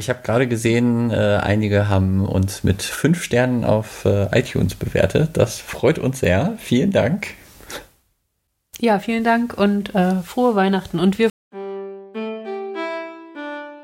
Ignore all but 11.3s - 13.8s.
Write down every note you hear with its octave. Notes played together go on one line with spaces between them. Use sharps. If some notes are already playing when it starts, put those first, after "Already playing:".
G3
A3
G4
E4
D4